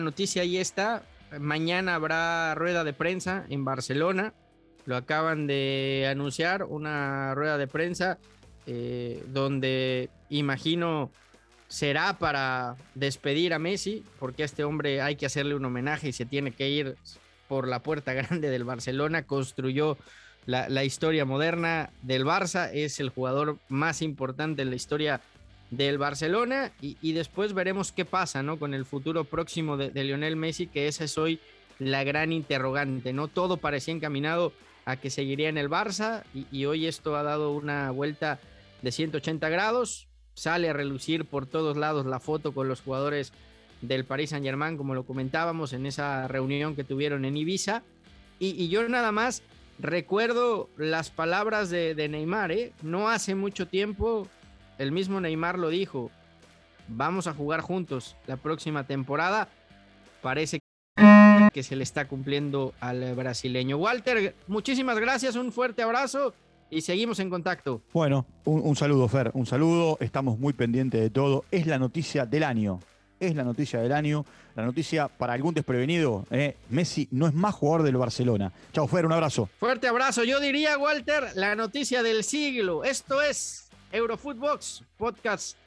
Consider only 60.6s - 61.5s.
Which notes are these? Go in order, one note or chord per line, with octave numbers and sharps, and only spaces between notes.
G#3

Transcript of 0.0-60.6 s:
noticia ahí está. Mañana habrá rueda de prensa en Barcelona. Lo acaban de anunciar, una rueda de prensa eh, donde imagino será para despedir a Messi, porque a este hombre hay que hacerle un homenaje y se tiene que ir por la puerta grande del Barcelona. Construyó la, historia moderna del Barça, es el jugador más importante en la historia del Barcelona y, después veremos qué pasa ¿no? con el futuro próximo de, Lionel Messi, que esa es hoy la gran interrogante. ¿no? Todo parecía encaminado a que seguiría en el Barça y, hoy esto ha dado una vuelta de 180 grados. Sale a relucir por todos lados la foto con los jugadores del Paris Saint Germain, como lo comentábamos en esa reunión que tuvieron en Ibiza. Y, y yo nada más Recuerdo las palabras de, Neymar, ¿eh? No hace mucho tiempo, el mismo Neymar lo dijo, vamos a jugar juntos la próxima temporada. Parece